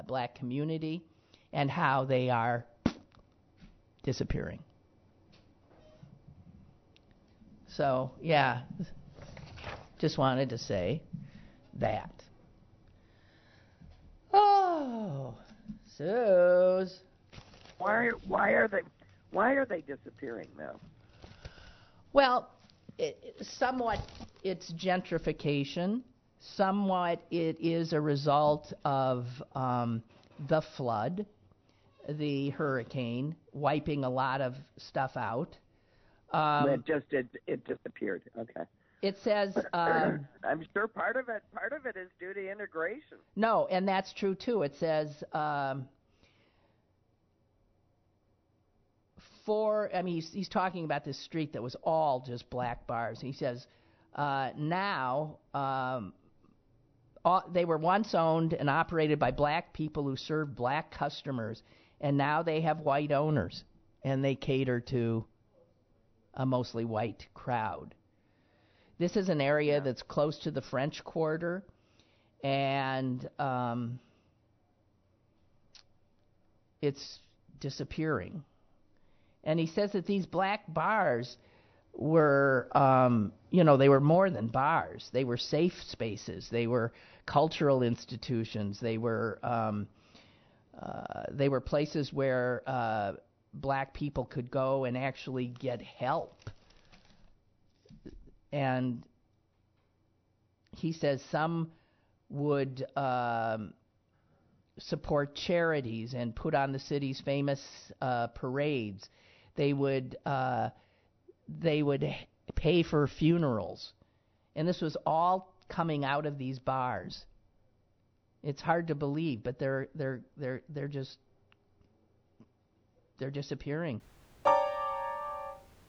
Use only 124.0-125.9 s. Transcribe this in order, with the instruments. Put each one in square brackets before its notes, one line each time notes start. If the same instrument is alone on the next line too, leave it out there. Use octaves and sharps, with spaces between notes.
[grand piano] C#5 D5 G5 A5 A#5 D6